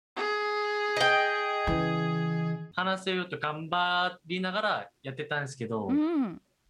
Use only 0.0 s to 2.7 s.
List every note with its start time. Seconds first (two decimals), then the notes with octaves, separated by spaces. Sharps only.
0.17 G#4
0.97 D#5 G5
1.67 C#3 E3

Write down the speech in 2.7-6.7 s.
話せようと頑張りながらやってたんですけど、うん。